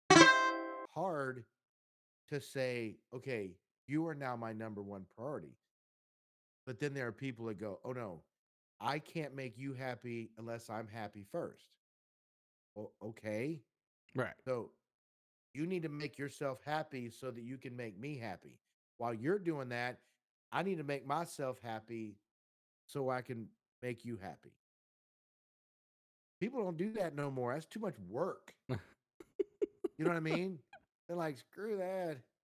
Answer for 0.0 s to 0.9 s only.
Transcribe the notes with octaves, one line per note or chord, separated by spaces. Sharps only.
F#4
E4
C5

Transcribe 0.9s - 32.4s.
hard to say, okay, you are now my number one priority. But then there are people that go, oh no, I can't make you happy unless I'm happy first. Well, okay. Right. So you need to make yourself happy so that you can make me happy. While you're doing that, I need to make myself happy so I can make you happy. People don't do that no more. That's too much work. you know what I mean? They're like, screw that.